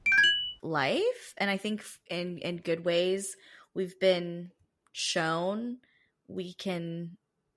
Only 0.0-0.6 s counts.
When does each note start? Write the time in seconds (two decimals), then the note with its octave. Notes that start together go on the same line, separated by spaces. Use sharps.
0.06 D7
0.12 G6
0.18 G#6
0.23 F#7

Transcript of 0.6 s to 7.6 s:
life and I think in in good ways we've been shown we can